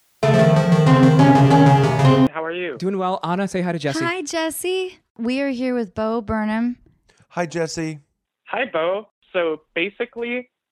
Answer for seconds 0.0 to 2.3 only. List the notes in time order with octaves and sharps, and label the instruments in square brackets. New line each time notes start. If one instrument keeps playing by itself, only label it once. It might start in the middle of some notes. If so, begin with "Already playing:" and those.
[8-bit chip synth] C#3 [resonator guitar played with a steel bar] A3
[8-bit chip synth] F3
D#3
F3
D#3
[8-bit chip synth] C#3 [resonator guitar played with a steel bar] C4
[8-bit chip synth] D#3
[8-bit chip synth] C3 [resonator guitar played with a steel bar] C#4
[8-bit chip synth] C#3
[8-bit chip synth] D#3 [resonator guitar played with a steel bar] C#4
[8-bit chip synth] C#3
C3
C#3
[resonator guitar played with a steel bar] C4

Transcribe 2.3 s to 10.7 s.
How are you? Doing well. Anna, say hi to Jesse. Hi, Jesse. We are here with Bo Burnham. Hi, Jesse. Hi, Bo. So basically,